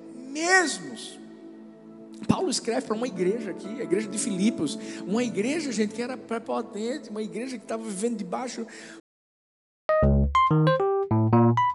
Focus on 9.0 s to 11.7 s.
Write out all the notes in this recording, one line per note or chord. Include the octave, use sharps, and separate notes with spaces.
D#5
C#2
C6
D#3
C5
G4
A2
A#2
B5